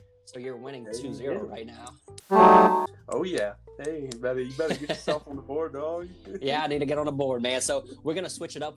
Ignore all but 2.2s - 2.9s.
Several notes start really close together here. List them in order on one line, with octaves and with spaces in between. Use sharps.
G3 A3 F#3 D#4